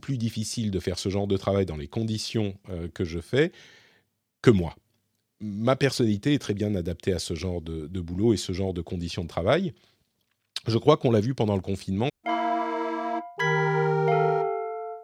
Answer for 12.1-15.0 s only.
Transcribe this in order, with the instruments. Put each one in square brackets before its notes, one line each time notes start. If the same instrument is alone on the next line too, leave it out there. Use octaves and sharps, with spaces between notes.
[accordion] A#3 E4 [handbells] F5 B5
[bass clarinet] D#3 [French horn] G4 [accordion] A#4 [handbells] B5 G#6 B6
[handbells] A4 F5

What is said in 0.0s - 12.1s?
plus difficile de faire ce genre de travail dans les conditions euh, que je fais que moi. Ma personnalité est très bien adaptée à ce genre de, boulot et ce genre de conditions de travail. Je crois qu'on l'a vu pendant le confinement